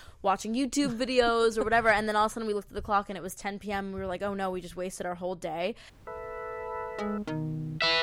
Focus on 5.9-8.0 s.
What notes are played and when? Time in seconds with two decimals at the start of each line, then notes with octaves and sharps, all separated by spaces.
6.07 A4 B4 E5
6.99 G#3
7.27 B2 D#3
7.82 B4 E5